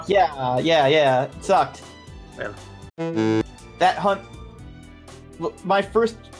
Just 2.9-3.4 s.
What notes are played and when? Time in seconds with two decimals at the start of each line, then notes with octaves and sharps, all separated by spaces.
2.98 E3
3.15 A2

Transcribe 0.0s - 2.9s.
Yeah, yeah, yeah. It sucked. Well.